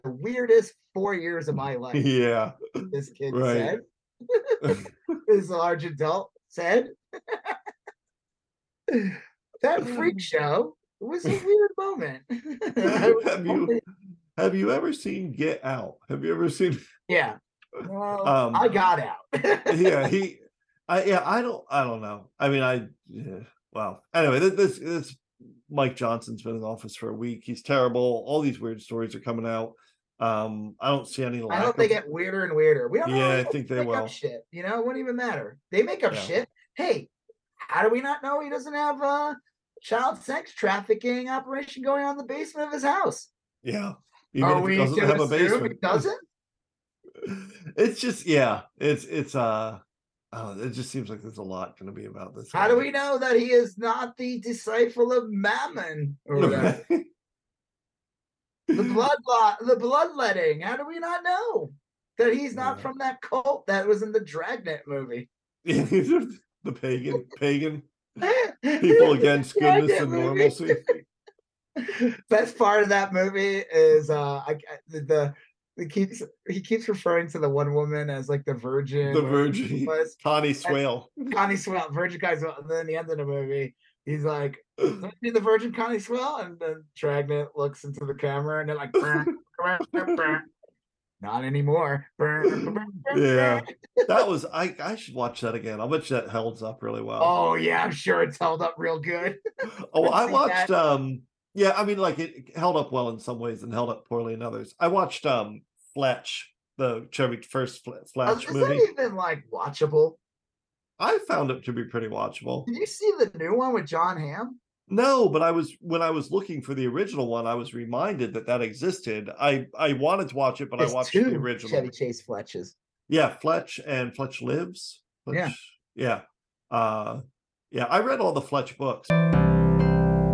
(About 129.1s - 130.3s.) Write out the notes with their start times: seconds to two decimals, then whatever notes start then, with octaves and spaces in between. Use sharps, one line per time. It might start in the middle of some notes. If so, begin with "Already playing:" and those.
Already playing: E3 C5 D5
129.33 C2
129.79 C4 C5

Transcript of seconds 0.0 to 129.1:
weirdest four years of my life. Yeah. this kid Right. said. this large adult said. that freak show was a weird moment. Have you- Have you ever seen Get Out? Have you ever seen? yeah. Well, Um, I got out. yeah, he. I yeah. I don't. I don't know. I mean, I. Yeah, well, anyway, this, this this Mike Johnson's been in office for a week. He's terrible. All these weird stories are coming out. Um, I don't see any. I lack hope they get weirder and weirder. We don't know. Yeah, I think they make up will. Shit, you know, it wouldn't even matter. They make up Yeah. shit. Hey, how do we not know he doesn't have a child sex trafficking operation going on in the basement of his house? Yeah. Even Are if we it doesn't have a basement. doesn't? it's just yeah. It's it's uh. Oh, it just seems like there's a lot going to be about this. How do we know that he is not the disciple of Mammon or whatever? the blood the bloodletting? How do we not know that he's not Yeah. from that cult that was in the Dragnet movie? the pagan pagan people against goodness and normalcy. Best part of that movie is uh I, I- the, the he keeps he keeps referring to the one woman as like the virgin. The Virgin was Connie Swail. Connie Swail, Virgin Connie Swail. And then the end of the movie, he's like, "Let me the Virgin Connie Swail," and then Dragnet looks into the camera, and they're like, "Brr, brr, brr, brr." "Not anymore." Yeah. That was I. I should watch that again. I'll bet that holds up really well. Oh yeah, I'm sure it's held up real good. Oh, I watched. that. um Yeah, I mean, like it held up well in some ways and held up poorly in others. I watched um Fletch, the Chevy first Fletch Is movie. that even like watchable? I found it to be pretty watchable. Did you see the new one with Jon Hamm? No, but I was when I was looking for the original one, I was reminded that that existed. I I wanted to watch it, but There's I watched the original. Chevy Chase Fletches. Yeah, Fletch and Fletch Lives. Yeah. Fletch- yeah. Uh yeah, I read all the Fletch books